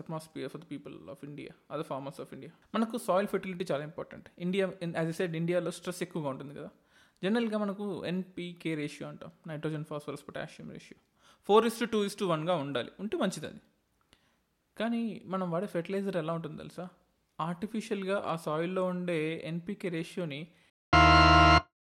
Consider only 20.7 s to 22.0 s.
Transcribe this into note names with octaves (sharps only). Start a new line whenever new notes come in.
D#2 E4 F5 C6